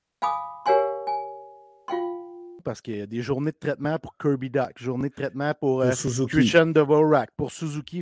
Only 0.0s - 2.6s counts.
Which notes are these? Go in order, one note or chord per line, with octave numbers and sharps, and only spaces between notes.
F5 G#5 B5 D6 D#6
G4 A#4 C#5 F5 G#5 C6
G#5
F4 F5 G5 C6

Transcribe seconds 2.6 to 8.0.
parce qu'il y a des journées de traitement pour Kirby Duck, journées de traitement pour, euh, Christian Dvorak, pour Suzuki.